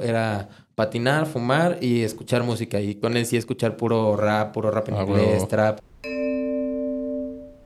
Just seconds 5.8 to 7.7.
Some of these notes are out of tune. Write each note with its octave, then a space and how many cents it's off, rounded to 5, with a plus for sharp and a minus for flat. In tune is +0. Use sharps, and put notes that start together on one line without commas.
C4 -5 A4 +40 D5 +0